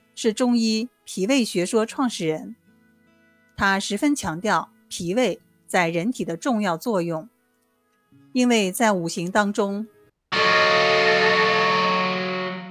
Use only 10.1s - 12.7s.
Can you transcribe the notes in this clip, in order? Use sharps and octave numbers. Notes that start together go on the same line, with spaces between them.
F#3 F4 A4 D#5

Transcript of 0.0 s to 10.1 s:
是中医脾胃学说创始人。他十分强调脾胃在人体的重要作用，因为在五行当中，